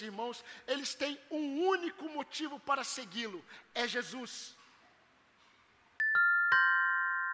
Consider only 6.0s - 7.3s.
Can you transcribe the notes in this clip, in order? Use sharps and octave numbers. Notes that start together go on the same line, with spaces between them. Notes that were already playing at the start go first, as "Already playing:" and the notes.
Already playing: A6
F6
C6 G6 A#6